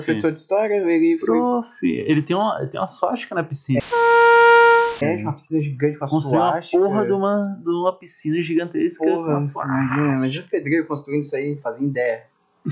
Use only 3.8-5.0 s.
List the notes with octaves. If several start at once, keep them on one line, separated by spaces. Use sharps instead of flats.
A#4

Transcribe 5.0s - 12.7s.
É, de uma piscina gigante com a Construiu uma suástica. porra de uma, de uma piscina gigantesca com Porra, uma suástica. imagina, imagina os pedreiros construindo isso aí, fazem ideia.